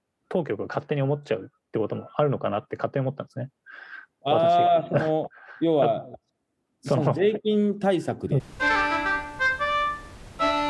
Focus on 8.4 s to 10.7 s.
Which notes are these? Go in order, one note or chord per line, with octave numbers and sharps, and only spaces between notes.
D4 C5
A4
G4
E4
G4
C5
D5
D4 E5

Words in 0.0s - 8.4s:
当局が勝手に思っちゃうってこともあるのかなって勝手に思ったんですね。ああ、その、要は、その税金対策で。